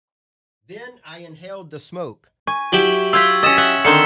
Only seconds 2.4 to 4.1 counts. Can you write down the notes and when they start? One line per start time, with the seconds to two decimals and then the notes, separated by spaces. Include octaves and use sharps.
2.47 G#5 C#6
2.72 F#3 E4 G4
3.13 F4 G5 E6 G#6 B6
3.43 C#4 D#5 E6 A6 E7
3.57 E5 F#5 G5
3.85 D3 D#3 C4 C#7 G7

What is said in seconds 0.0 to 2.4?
Then I inhaled the smoke.